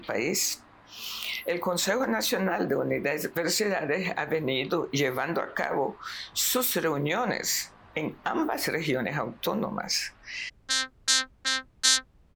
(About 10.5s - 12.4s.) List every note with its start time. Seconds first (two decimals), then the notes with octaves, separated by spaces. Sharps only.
10.70 C4
11.08 C4
11.45 C4
11.83 C4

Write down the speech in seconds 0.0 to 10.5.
país. El Consejo Nacional de Universidades ha venido llevando a cabo sus reuniones en ambas regiones autónomas